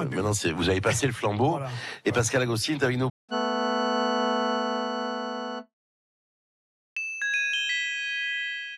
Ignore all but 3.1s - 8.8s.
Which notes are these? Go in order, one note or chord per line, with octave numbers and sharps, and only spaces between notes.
A3 B3 F#6
E7
G#6
D#7
G7
B6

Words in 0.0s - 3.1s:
et puis- maintenant c'est vous avez passé le flambeau. Voilà. Et Pascal Agostini est avec nous.